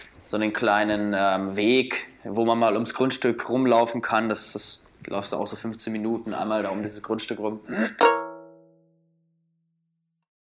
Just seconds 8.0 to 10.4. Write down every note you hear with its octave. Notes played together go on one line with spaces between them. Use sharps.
E3 A#4 C#5